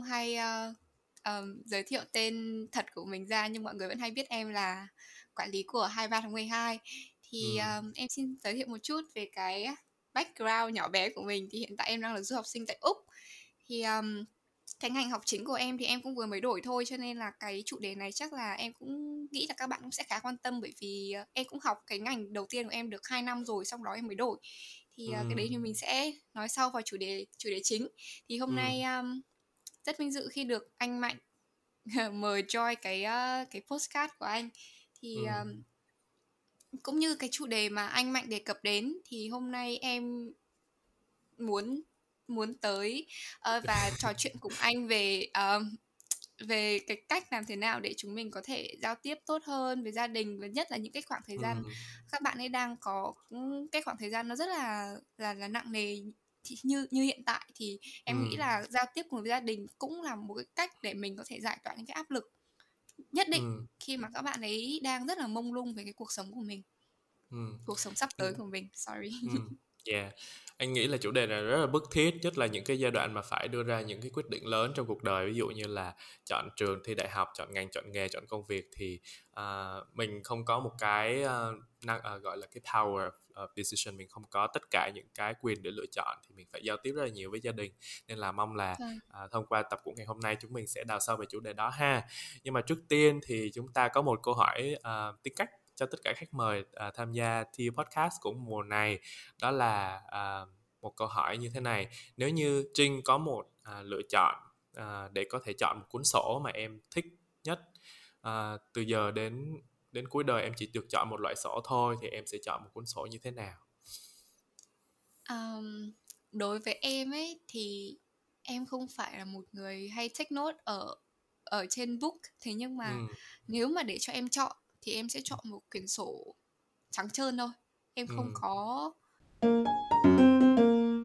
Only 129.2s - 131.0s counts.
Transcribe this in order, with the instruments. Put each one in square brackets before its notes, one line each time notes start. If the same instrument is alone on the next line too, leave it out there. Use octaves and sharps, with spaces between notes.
[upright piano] A#3
G#5
A#5
F#2
C4
C4
A#3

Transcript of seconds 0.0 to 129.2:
hay uh, um, giới thiệu tên thật của mình ra nhưng mọi người vẫn hay biết em là quản lý của 23 tháng 12. Thì ừ. um, em xin giới thiệu một chút về cái background nhỏ bé của mình thì hiện tại em đang là du học sinh tại Úc. Thì um, cái ngành học chính của em thì em cũng vừa mới đổi thôi cho nên là cái chủ đề này chắc là em cũng nghĩ là các bạn cũng sẽ khá quan tâm bởi vì ờ, em cũng học cái ngành đầu tiên của em được 2 năm rồi xong đó em mới đổi thì ừ. cái đấy thì mình sẽ nói sau vào chủ đề chủ đề chính thì hôm ừ. nay um, rất vinh dự khi được anh mạnh mời join cái uh, cái postcard của anh thì ừ. um, cũng như cái chủ đề mà anh mạnh đề cập đến thì hôm nay em muốn muốn tới uh, và trò chuyện cùng anh về uh, về cái cách làm thế nào để chúng mình có thể giao tiếp tốt hơn với gia đình và nhất là những cái khoảng thời gian ừ. các bạn ấy đang có cái khoảng thời gian nó rất là là là nặng nề thì như như hiện tại thì em ừ. nghĩ là giao tiếp cùng với gia đình cũng là một cái cách để mình có thể giải tỏa những cái áp lực nhất định ừ. khi mà các bạn ấy đang rất là mông lung về cái cuộc sống của mình ừ. cuộc sống sắp tới ừ. của mình sorry ừ. Yeah, anh nghĩ là chủ đề này rất là bức thiết, nhất là những cái giai đoạn mà phải đưa ra những cái quyết định lớn trong cuộc đời, ví dụ như là chọn trường, thi đại học, chọn ngành, chọn nghề, chọn công việc thì uh, mình không có một cái uh, năng uh, gọi là cái power of decision, mình không có tất cả những cái quyền để lựa chọn thì mình phải giao tiếp rất là nhiều với gia đình. Nên là mong là uh, thông qua tập của ngày hôm nay chúng mình sẽ đào sâu về chủ đề đó ha. Nhưng mà trước tiên thì chúng ta có một câu hỏi uh, tính cách cho tất cả khách mời uh, tham gia thi podcast của mùa này. Đó là uh, một câu hỏi như thế này. Nếu như trinh có một uh, lựa chọn uh, để có thể chọn một cuốn sổ mà em thích nhất uh, từ giờ đến đến cuối đời em chỉ được chọn một loại sổ thôi thì em sẽ chọn một cuốn sổ như thế nào? Um, đối với em ấy thì em không phải là một người hay take note ở ở trên book. Thế nhưng mà ừ. nếu mà để cho em chọn thì em sẽ chọn một quyển sổ trắng trơn thôi em không ừ. có